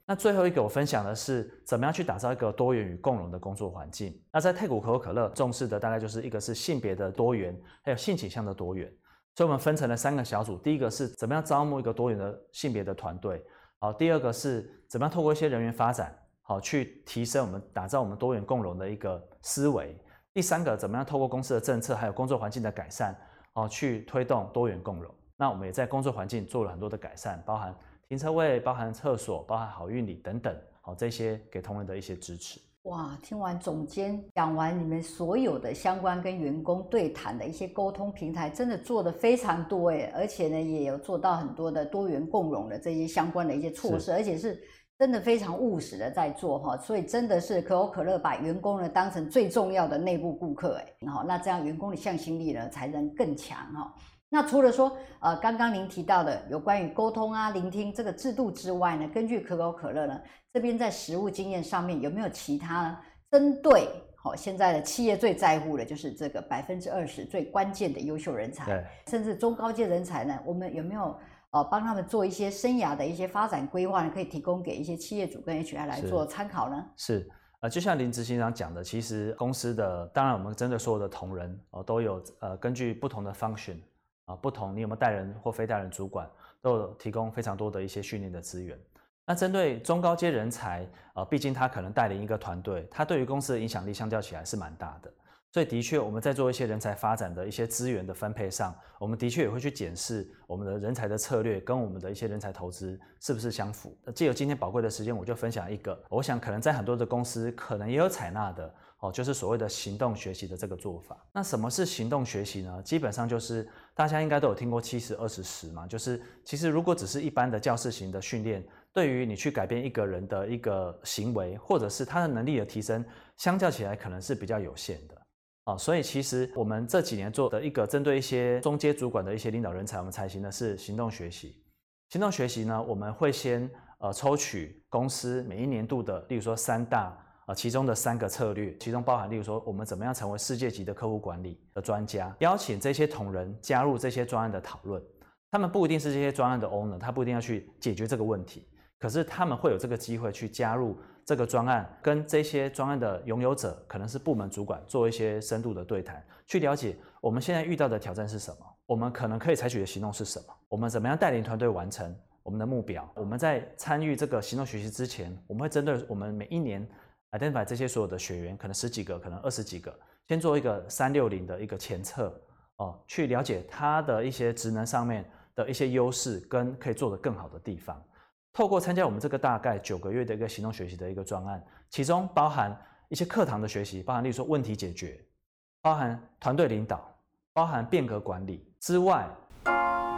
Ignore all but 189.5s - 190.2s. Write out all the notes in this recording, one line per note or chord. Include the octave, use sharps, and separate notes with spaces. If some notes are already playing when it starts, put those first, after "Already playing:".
A#3 C#4 F4 F5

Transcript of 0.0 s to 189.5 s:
那最后一个我分享的是，怎么样去打造一个多元与共荣的工作环境。那在太古可口可乐重视的大概就是一个是性别的多元，还有性倾向的多元。所以我们分成了三个小组，第一个是怎么样招募一个多元的性别的团队，好，第二个是怎么样透过一些人员发展，好去提升我们打造我们多元共荣的一个思维。第三个怎么样透过公司的政策还有工作环境的改善，哦，去推动多元共荣。那我们也在工作环境做了很多的改善，包含停车位、包含厕所、包含好运礼等等，好这些给同仁的一些支持。哇，听完总监讲完你们所有的相关跟员工对谈的一些沟通平台，真的做的非常多诶，而且呢也有做到很多的多元共融的这些相关的一些措施，而且是真的非常务实的在做哈，所以真的是可口可乐把员工呢当成最重要的内部顾客诶，好，那这样员工的向心力呢才能更强哈。那除了说，呃，刚刚您提到的有关于沟通啊、聆听这个制度之外呢，根据可口可乐呢这边在实务经验上面有没有其他针对好现在的企业最在乎的就是这个百分之二十最关键的优秀人才，甚至中高阶人才呢？我们有没有呃帮他们做一些生涯的一些发展规划呢？可以提供给一些企业主跟 HR 来做参考呢？是，呃，就像林执行长讲的，其实公司的当然我们针对所有的同仁哦都有呃根据不同的 function。啊，不同，你有没有带人或非带人主管，都有提供非常多的一些训练的资源。那针对中高阶人才，呃，毕竟他可能带领一个团队，他对于公司的影响力相较起来是蛮大的。所以的确，我们在做一些人才发展的一些资源的分配上，我们的确也会去检视我们的人才的策略跟我们的一些人才投资是不是相符。那借由今天宝贵的时间，我就分享一个，我想可能在很多的公司可能也有采纳的哦，就是所谓的行动学习的这个做法。那什么是行动学习呢？基本上就是大家应该都有听过七十二十十嘛，就是其实如果只是一般的教室型的训练，对于你去改变一个人的一个行为，或者是他的能力的提升，相较起来可能是比较有限的。啊，所以其实我们这几年做的一个针对一些中阶主管的一些领导人才，我们采行的是行动学习。行动学习呢，我们会先呃抽取公司每一年度的，例如说三大呃其中的三个策略，其中包含例如说我们怎么样成为世界级的客户管理的专家，邀请这些同仁加入这些专案的讨论。他们不一定是这些专案的 owner，他不一定要去解决这个问题。可是他们会有这个机会去加入这个专案，跟这些专案的拥有者，可能是部门主管，做一些深度的对谈，去了解我们现在遇到的挑战是什么，我们可能可以采取的行动是什么，我们怎么样带领团队完成我们的目标。我们在参与这个行动学习之前，我们会针对我们每一年 identify 这些所有的学员，可能十几个，可能二十几个，先做一个三六零的一个前测哦，去了解他的一些职能上面的一些优势跟可以做得更好的地方。透过参加我们这个大概九个月的一个行动学习的一个专案，其中包含一些课堂的学习，包含例如说问题解决，包含团队领导，包含变革管理之外，